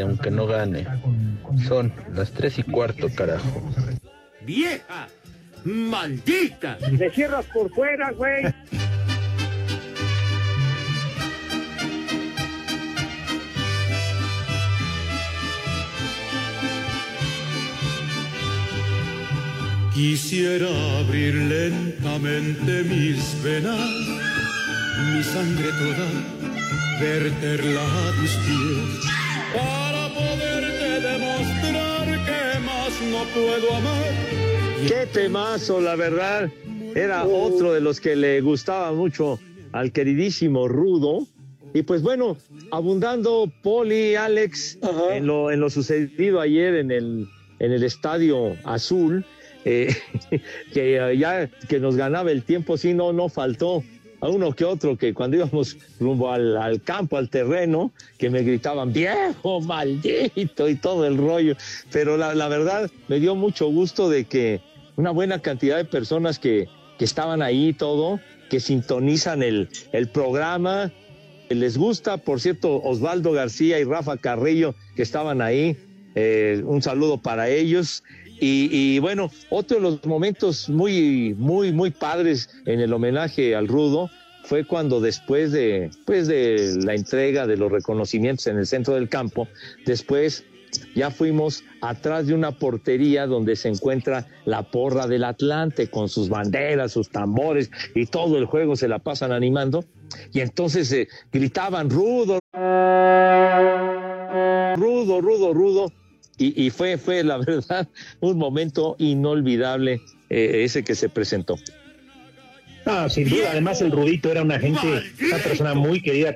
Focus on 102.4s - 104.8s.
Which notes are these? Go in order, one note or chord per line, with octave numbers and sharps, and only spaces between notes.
F#3
F#3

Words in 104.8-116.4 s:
rudo, rudo, rudo. Y, y, fue, fue la verdad un momento inolvidable eh, ese que se presentó. Ah, sin duda, además el Rudito era una gente, una persona muy querida